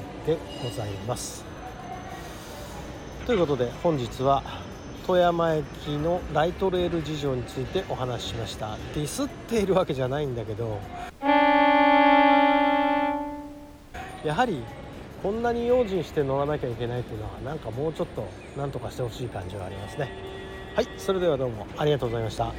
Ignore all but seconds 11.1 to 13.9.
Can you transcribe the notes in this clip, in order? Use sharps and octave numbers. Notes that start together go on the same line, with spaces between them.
C#4 D4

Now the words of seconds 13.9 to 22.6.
やはりこんなに用心して乗らなきゃいけないっていうのはなんかもうちょっとなんとかしてほしい感じはありますね。はいそれではどうもありがとうございました。